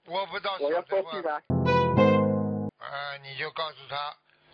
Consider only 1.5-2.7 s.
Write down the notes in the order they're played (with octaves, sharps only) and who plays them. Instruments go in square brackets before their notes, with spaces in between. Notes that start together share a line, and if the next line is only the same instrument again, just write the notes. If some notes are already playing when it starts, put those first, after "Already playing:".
Already playing: [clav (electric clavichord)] F2 C3 E3 G#3
[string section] B4
[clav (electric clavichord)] G#2 D#3 G#3 B3 D#4 [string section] C5